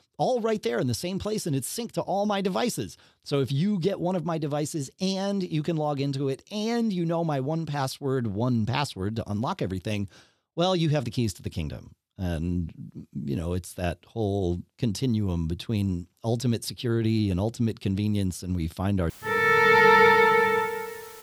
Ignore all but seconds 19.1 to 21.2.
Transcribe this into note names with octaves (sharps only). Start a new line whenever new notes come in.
A4 A#4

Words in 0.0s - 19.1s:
all right there in the same place, and it's synced to all my devices. So if you get one of my devices and you can log into it and you know my 1Password, one password to unlock everything, well, you have the keys to the kingdom. And, you know, it's that whole continuum between ultimate security and ultimate convenience. And we find our